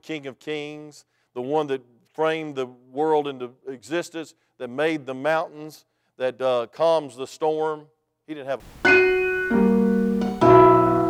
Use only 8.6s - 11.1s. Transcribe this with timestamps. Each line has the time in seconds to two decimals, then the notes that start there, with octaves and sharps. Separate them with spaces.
8.85 F#4 F#6 C7 D#7
9.50 G3 A#3
10.21 F#5
10.41 B1 B2 F#3 B3 E4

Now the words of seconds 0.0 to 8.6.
King of kings, the one that framed the world into existence, that made the mountains, that uh, calms the storm. He didn't have